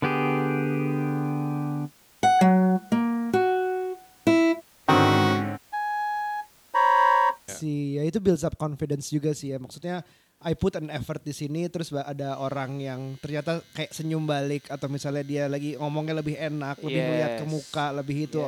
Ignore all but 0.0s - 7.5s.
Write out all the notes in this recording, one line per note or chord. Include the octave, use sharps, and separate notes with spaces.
D3 B3 G4 G#4
F#5
F#3
A#3
F#4
E4
G#2 D3 D#3 C4 C#4 F#4
G#5
C5 C#5 A#5 B5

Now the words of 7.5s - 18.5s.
see. Ya itu builds up confidence juga sih ya. Maksudnya I put an effort di sini terus ada orang yang ternyata kayak senyum balik atau misalnya dia lagi ngomongnya lebih enak, lebih Yes. ngeliat ke muka, lebih itu Yes.